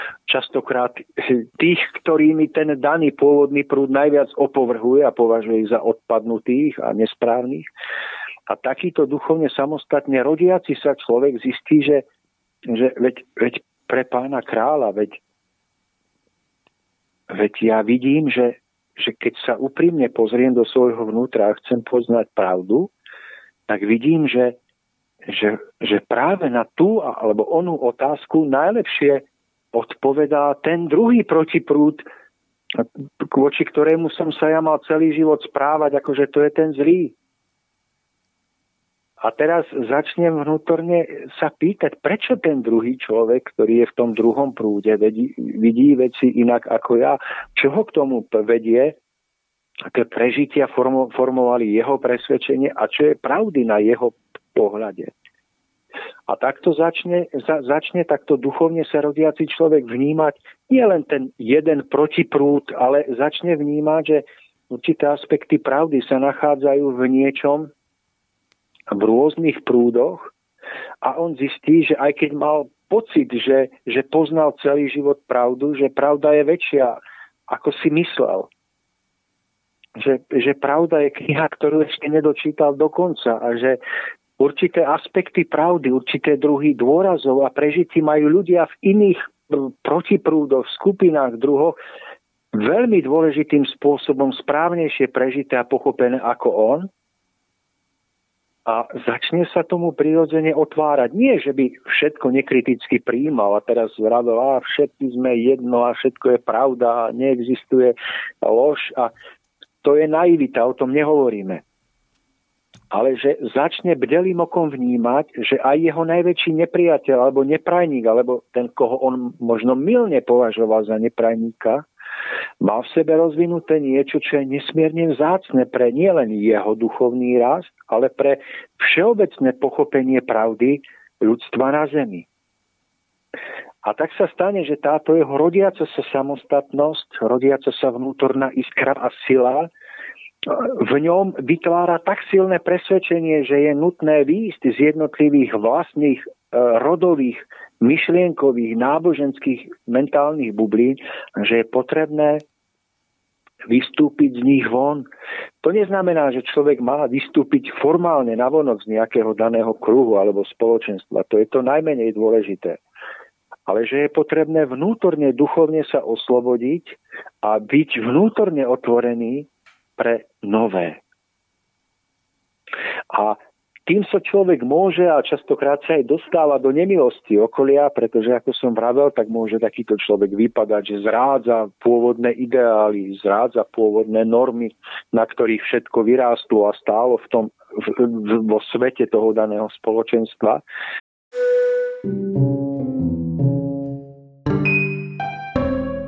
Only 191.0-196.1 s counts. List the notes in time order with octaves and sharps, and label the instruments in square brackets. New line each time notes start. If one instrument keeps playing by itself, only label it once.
[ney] B4
[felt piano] G3
C#3
C4
E2
C#3
[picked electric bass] D3 G3
[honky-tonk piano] D#7
G5
[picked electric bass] E1 C4 [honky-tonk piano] C#5